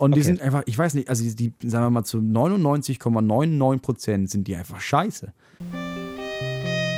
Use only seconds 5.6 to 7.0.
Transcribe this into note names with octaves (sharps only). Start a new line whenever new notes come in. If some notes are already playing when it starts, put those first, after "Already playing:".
Already playing: F3
C4 D5
G4
G4 D#5
C3
F3 D#5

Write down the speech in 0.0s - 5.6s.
Und die Okay. sind einfach, ich weiß nicht, also die, die, sagen wir mal, zu 99,99 Prozent sind die einfach scheiße.